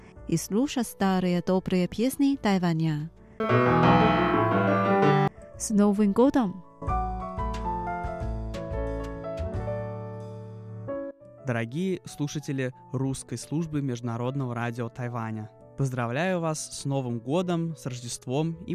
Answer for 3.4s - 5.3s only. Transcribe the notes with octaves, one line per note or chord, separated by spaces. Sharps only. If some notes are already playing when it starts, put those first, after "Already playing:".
Already playing: A3
B2
E2
B1
A3
F3
A2
G2
D4
G3
D3